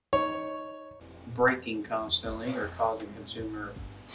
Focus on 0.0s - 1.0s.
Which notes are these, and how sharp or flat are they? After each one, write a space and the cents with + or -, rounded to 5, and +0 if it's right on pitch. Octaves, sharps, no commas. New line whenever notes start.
D#4 +10 C#5 +0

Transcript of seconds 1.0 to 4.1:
breaking constantly or causing consumer